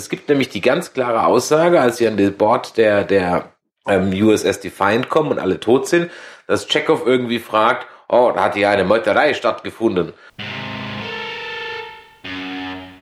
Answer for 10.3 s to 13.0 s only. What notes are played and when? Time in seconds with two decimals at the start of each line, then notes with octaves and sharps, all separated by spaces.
10.39 G#2 C3
11.01 A4 A#4
12.24 F#2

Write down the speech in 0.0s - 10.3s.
Es gibt nämlich die ganz klare Aussage, als sie an den Bord der, der ähm, USS Defiant kommen und alle tot sind, dass Chekhov irgendwie fragt, oh, da hat ja eine Meuterei stattgefunden.